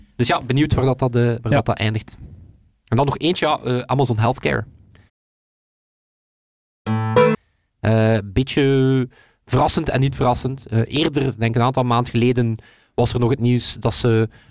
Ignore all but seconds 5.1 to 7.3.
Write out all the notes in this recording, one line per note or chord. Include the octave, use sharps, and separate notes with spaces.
A2
D#3 A3 A#4 B4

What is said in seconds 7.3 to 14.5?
Een beetje verrassend en niet verrassend. Eerder, denk ik een aantal maanden geleden, was er nog het nieuws dat ze,